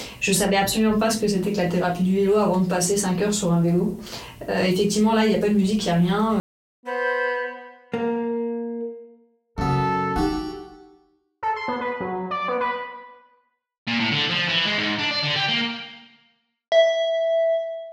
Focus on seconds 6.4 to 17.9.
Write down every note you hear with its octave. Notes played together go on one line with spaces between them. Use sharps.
B3 C5
A#3
F#2 C#3 B3 A4
D#4 F#4 G4
A4
C6
B3
B4
F#3
D5
B3
B4
A#2
A2
D3
F3
E3
G#3
G#2
D4
D5
D3
G4
A#3
E5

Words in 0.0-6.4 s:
Je savais absolument pas ce que c'était que la thérapie du vélo avant de passer 5 heures sur un vélo. Euh, effectivement, là, il n'y a pas de musique, il n'y a rien.